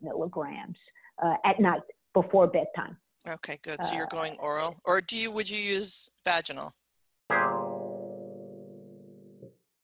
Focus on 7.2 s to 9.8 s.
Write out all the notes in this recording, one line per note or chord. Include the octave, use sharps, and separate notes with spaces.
G1 A#2 G4 G#4 B4 C5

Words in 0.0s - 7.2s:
milligrams uh, at night before bedtime. Okay, good. So you're going oral, or do you would you use vaginal?